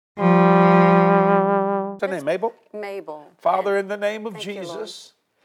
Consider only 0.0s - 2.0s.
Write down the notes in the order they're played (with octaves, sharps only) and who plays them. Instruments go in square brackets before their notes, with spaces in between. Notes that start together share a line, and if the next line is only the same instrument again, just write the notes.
[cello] F3 [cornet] G3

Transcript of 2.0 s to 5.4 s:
her name, Mabel? Mabel. Father, in the name of Thank you, Jesus,